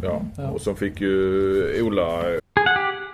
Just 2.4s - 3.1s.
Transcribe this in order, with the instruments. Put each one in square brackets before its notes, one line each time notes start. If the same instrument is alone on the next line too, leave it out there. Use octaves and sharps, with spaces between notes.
[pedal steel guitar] G#4
F#5
G4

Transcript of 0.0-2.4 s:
Ja. Ja. Och så fick ju Ola